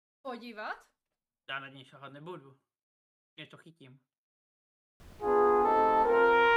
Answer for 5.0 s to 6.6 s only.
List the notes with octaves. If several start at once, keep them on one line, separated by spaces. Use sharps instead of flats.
B3 D4 F4 G#4
A3 C4 D#4 G4 A4
C4 F4 A#4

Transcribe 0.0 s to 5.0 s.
Podívat? Já na něj šahat nebudu. Je to chytím.